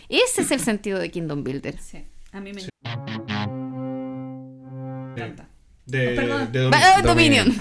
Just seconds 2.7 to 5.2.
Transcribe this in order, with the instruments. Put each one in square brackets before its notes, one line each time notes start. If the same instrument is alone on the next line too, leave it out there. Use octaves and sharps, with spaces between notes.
[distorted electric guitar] A#2 [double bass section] C#3 C#4
[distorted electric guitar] A2
[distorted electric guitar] G#2 [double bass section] C3 C4
[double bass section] C3 C4
C3 C4